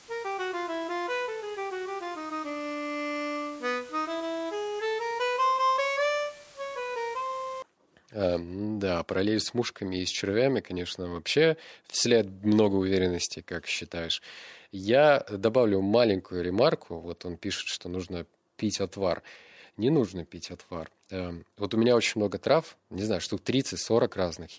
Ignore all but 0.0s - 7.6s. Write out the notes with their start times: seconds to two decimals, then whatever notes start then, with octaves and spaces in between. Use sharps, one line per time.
0.10 A#4
0.24 G4
0.39 F#4
0.53 F4
0.68 E4
0.89 F4
1.08 B4
1.28 A4
1.42 G#4
1.56 G4
1.71 F#4
1.86 G4
2.01 F4
2.16 D#4
2.31 D#4
2.45 D4
3.62 B3
3.92 D#4
4.07 E4
4.21 E4
4.51 G#4
4.81 A4
4.99 A#4
5.20 B4
5.38 C5
5.58 C5
5.78 C#5
5.98 D5
6.56 C#5
6.76 B4
6.96 A#4
7.15 C5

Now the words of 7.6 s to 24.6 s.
Эм, да, параллель с мушками и с червями, конечно, вообще вселяет много уверенности, как считаешь. Я добавлю маленькую ремарку. Вот он пишет, что нужно пить отвар. Не нужно пить отвар. Эм, вот у меня очень много трав, не знаю, штук 30-40 разных.